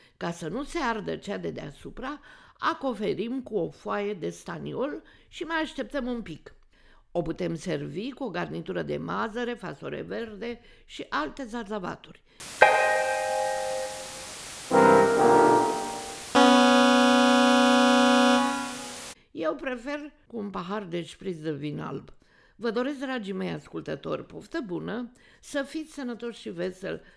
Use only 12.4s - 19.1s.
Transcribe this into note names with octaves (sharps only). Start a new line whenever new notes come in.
C5 D#5 G5 G#5
C#2 G2 E3 C4 A#4
B1 A#2 D3 G4 A#4
B3 C#4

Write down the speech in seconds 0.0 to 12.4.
Ca să nu se ardă cea de deasupra, acoperim cu o foaie de staniol și mai așteptăm un pic. O putem servi cu o garnitură de mazăre, fasole verde și alte zarzavaturi.